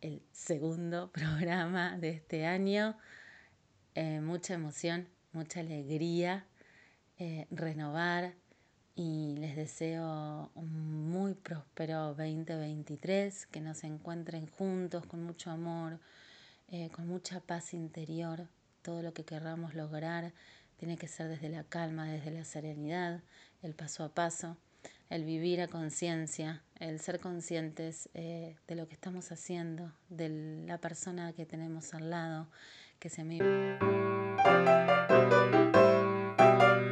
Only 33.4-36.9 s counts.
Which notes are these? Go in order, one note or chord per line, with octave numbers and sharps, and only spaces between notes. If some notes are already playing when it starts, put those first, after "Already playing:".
Already playing: C3 G3
A2 G3
G5
C3 F3 D5 F5
E5 G5
D5 F5
B2 G3 C5 E5
B4 D5
E4 G4
A2 G3 C5 E5
B2 G3 E5 G5
D5 F5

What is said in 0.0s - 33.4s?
el segundo programa de este año. Eh, mucha emoción, mucha alegría, eh, renovar y les deseo un muy próspero 2023, que nos encuentren juntos con mucho amor, eh, con mucha paz interior. Todo lo que querramos lograr tiene que ser desde la calma, desde la serenidad, el paso a paso, el vivir a conciencia, el ser conscientes eh, de lo que estamos haciendo, de la persona que tenemos al lado, que si a mí